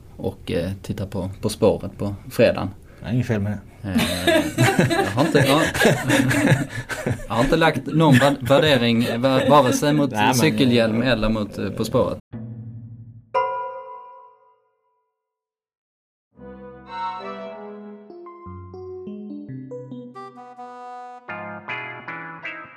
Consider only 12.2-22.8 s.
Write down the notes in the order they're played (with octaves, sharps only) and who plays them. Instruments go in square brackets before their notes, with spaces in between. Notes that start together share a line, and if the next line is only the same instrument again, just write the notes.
[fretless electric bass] G#1 A#2 A3 B3
[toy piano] A4 B4 C5 F#5 B5 C6
[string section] C2 B3
C5 F#5 A#5 C#6 E6
G3 B3 D5 E5
G#3
[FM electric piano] F4
C6
F#2
F#4
G#3
D4
C3
B4
B3
[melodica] G4
B3
B3
[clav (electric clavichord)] G#2 F3 F4
B2 D4 E4 F4 G#4
E3 C#4 D4
D#4 E4 C5 E5 A#5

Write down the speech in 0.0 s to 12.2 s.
Och eh, tittar på På spåret på fredagen. Det är inget fel med det. Eh, jag, har inte, jag, jag har inte lagt någon vär- värdering eh, va- vare sig mot Nej, men- cykelhjälm eller mot eh, På spåret.